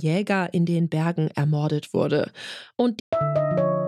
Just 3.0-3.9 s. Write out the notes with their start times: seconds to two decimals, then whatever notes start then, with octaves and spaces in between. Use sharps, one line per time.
3.13 E5
3.21 D3
3.36 D#5
3.51 F3
3.57 C#5